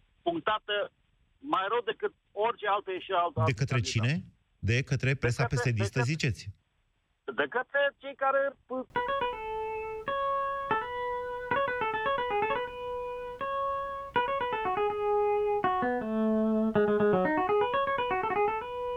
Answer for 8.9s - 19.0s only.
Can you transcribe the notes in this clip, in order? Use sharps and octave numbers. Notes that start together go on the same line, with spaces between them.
B4
C#5
B4
A4
C#5
A4
B4
B4
C#5
B4
A4
A4
C#5
B4
G#4
A4
C#5
B4
B4
C#5
B4
C#5
B4
A4
F#4
G#4
G#4
F#4
B3
A3
G#3
G#3
G#3
F#3
D#4
F#4
G#4
B4
C#5
C#5
B4
F#4
A4
F#4
G#4
A4
B4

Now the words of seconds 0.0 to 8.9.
punctată mai rău decât orice altă ieșire al De către candidat. cine? De către presa de către, PSD-istă, ziceți? De către cei care